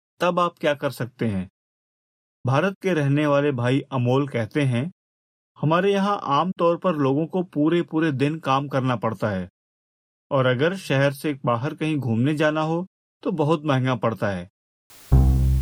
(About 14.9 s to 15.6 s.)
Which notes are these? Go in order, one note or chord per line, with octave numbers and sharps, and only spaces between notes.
C2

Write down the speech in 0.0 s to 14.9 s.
तब आप क्या कर सकते हैं? भारत के रहने वाले भाई अमोल कहते हैं, हमारे यहाँ आमतौर पर लोगों को पूरे पूरे दिन काम करना पड़ता है। और अगर शहर से बाहर कहीं घूमने जाना हो तो बहुत महँगा पड़ता है।